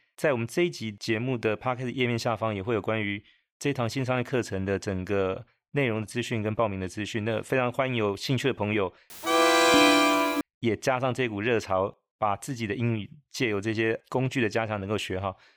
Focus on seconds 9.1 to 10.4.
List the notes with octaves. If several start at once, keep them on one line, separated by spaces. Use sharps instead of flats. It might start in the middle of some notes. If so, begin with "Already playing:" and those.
E4 F4 B4 G5 D6
D4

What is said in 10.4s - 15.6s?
也加上这股热潮，把自己的英语借由这些工具的加强能够学好。